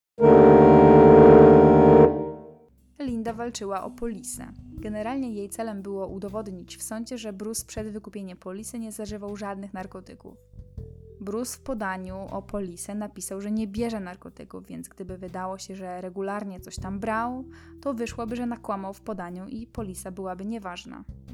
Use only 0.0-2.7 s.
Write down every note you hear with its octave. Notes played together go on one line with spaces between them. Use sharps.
D#2 D3 D#3 A3 A#4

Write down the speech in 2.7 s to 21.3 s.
Linda walczyła o polisę. Generalnie jej celem było udowodnić w sądzie, że Bruce przed wykupieniem polisy nie zażywał żadnych narkotyków. Bruce w podaniu o polisę napisał, że nie bierze narkotyków, więc gdyby wydało się, że regularnie coś tam brał, to wyszłoby, że nakłamał w podaniu i polisa byłaby nieważna.